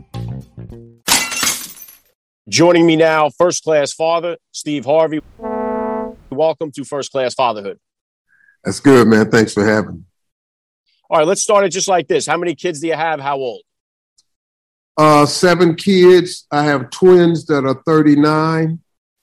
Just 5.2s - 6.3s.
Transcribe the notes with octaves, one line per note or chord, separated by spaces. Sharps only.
A3 B3